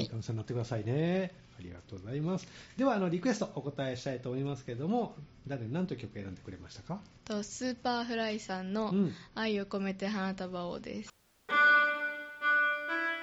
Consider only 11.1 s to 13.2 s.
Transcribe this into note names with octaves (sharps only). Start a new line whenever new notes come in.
D4
D4
E4